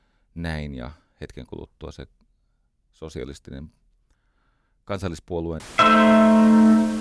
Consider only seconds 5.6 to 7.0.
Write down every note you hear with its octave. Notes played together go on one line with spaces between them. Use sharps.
A3 D#4 C5 E5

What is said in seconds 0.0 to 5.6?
näin ja hetken kuluttua se sosialistinen kansallispuolue,